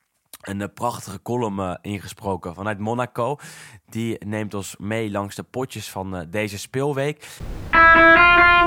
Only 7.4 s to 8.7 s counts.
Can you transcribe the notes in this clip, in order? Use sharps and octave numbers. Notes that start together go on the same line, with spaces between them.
E4
E4
F4
F4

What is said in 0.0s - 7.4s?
een eh, prachtige column eh, ingesproken vanuit Monaco. Die neemt ons mee langs de potjes van eh, deze speelweek.